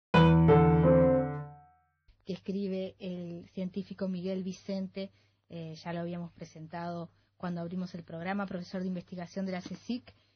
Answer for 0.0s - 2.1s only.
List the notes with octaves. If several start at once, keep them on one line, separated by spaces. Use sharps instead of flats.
E2 B4
D3 A4
C4